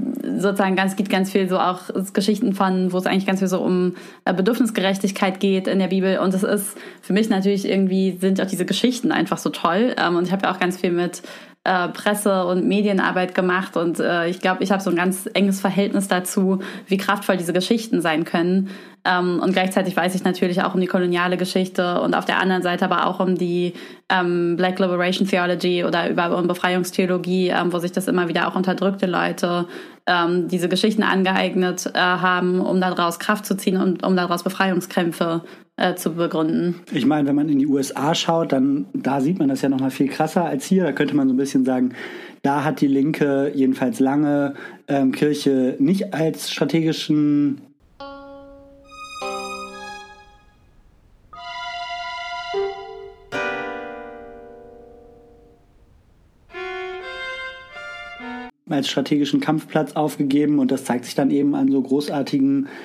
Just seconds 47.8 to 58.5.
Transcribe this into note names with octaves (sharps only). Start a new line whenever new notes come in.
C#4
D#6
G3 C4
G#5
F5 B5 D#6
G4 A4 G5
A#3 B3 D4 G4 B4
F4 F#4
C5 F5
D5 F5
B3 A#4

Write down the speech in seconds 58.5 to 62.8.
als strategischen Kampfplatz aufgegeben und das zeigt sich dann eben an so großartigen